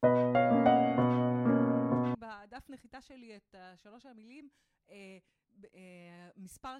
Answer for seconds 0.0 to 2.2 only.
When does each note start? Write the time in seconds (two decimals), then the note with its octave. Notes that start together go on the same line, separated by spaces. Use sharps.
0.03 B2 B4 D#5
0.35 C#5 F5
0.50 A#3 C#4
0.66 D#5 F#5
0.98 B2
1.45 A#3 C#4
1.92 B2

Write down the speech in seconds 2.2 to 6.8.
בדף נחיתה שלי את שלוש המילים, אה, אה, מספר